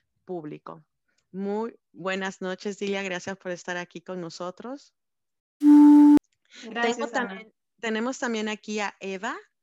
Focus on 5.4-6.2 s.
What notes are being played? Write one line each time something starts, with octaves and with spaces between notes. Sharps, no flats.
D4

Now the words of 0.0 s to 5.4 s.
público. Muy buenas noches, Dilia. Gracias por estar aquí con nosotros.